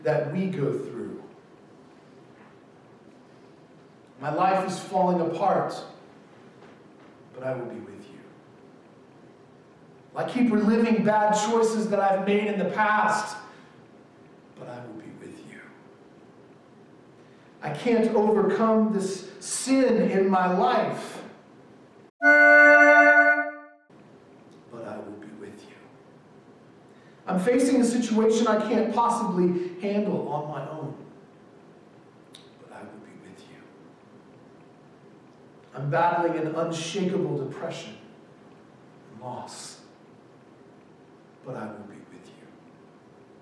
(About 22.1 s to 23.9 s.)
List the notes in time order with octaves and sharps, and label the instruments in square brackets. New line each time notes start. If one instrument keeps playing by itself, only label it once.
[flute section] D4 F5 F#6